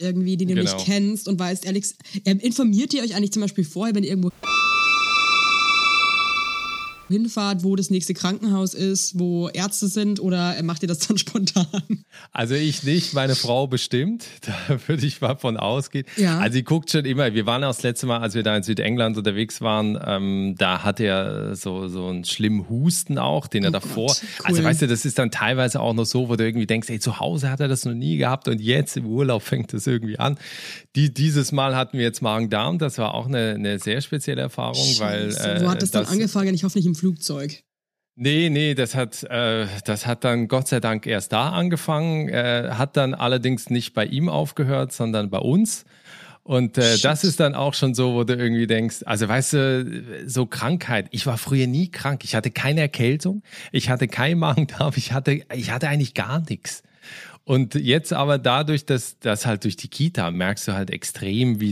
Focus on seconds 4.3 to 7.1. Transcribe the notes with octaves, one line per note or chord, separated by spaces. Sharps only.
D6 E6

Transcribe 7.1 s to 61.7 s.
hinfahrt, wo das nächste Krankenhaus ist, wo Ärzte sind oder macht ihr das dann spontan? Also ich nicht, meine Frau bestimmt, da würde ich mal von ausgehen. Ja. Also sie guckt schon immer, wir waren auch das letzte Mal, als wir da in Südengland unterwegs waren, ähm, da hat er so, so einen schlimmen Husten auch, den er oh davor, Gott, cool. also weißt du, das ist dann teilweise auch noch so, wo du irgendwie denkst, ey, zu Hause hat er das noch nie gehabt und jetzt im Urlaub fängt das irgendwie an. Die, dieses Mal hatten wir jetzt Magen-Darm. Das war auch eine, eine sehr spezielle Erfahrung, Scheiße. weil. Äh, Wo hat das, das dann angefangen? Ich hoffe nicht im Flugzeug. Nee, nee, das hat, äh, das hat dann Gott sei Dank erst da angefangen, äh, hat dann allerdings nicht bei ihm aufgehört, sondern bei uns. Und äh, das ist dann auch schon so, wo du irgendwie denkst, also weißt du, so Krankheit. Ich war früher nie krank. Ich hatte keine Erkältung, ich hatte kein Magen-Darm, ich hatte, ich hatte eigentlich gar nichts. Und jetzt aber dadurch, dass das halt durch die Kita merkst du halt extrem, wie